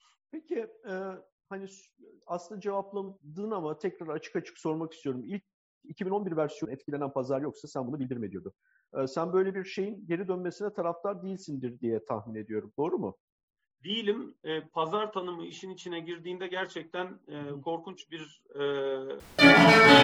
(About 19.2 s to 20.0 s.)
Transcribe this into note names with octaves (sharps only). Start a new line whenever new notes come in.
E2 C#4 D5
F2 D#3 A3
A3
A#2 C#4